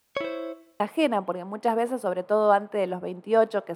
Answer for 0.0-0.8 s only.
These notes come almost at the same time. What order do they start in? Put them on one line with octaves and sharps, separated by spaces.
C#5 E4 C5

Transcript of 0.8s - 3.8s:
ajena, porque muchas veces, sobre todo antes de los 28, que